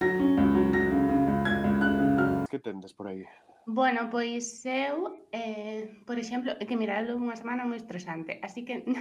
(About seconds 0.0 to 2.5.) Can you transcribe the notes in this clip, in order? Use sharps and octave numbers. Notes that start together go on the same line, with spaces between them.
F#3 A#6
C#4
C#2
F#3
F#3 A#6
C#3
C#3
C#2
C#2 G#6
C#2
C#3 F#6
C#3
F#3 F6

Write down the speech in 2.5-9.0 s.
Que tendes por aí? Bueno, pois eu, eh, por exemplo, que mira, unha semana moi estresante, así que